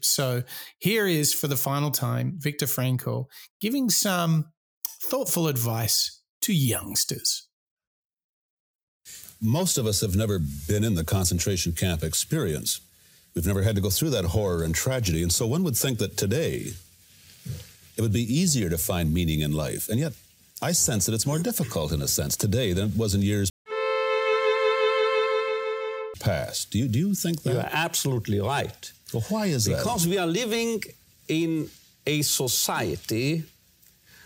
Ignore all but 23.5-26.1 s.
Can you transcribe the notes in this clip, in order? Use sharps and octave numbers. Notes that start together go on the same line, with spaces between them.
A4 C5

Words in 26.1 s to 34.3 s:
past. Do you, do you think that? You're absolutely right. Well, why is because that? Because we are living in a society,